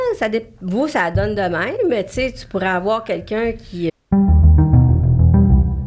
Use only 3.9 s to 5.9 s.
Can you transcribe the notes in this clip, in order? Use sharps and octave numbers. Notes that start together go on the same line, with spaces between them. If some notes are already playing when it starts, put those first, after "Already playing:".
G3
D#2
D#2
D#3
B2
E1
E1
E2
G3
C2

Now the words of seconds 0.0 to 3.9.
Ça dé- Vous, ça donne de même, mais tu sais, tu pourrais avoir quelqu'un qui,